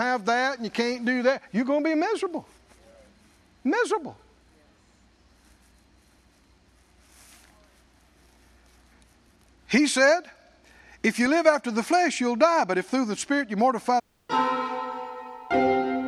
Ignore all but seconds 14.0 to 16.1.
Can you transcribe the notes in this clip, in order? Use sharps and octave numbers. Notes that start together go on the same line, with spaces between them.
B3 A4 A#4
C4 G4 F5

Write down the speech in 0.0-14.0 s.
have that and you can't do that, you're going to be miserable. Miserable. He said, if you live after the flesh, you'll die, but if through the Spirit you mortify